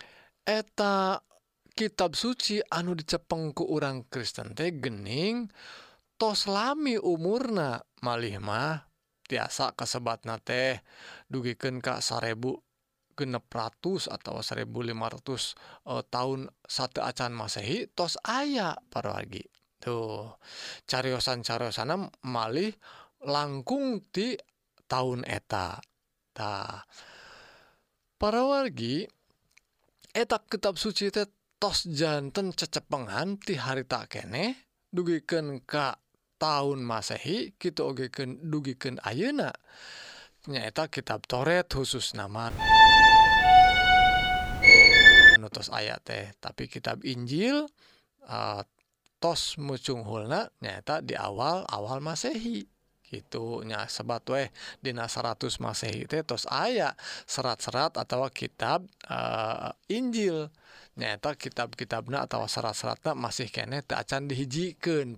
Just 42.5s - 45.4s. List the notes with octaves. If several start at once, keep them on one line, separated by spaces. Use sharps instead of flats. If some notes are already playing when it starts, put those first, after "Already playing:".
A5
F#5
C#7
A6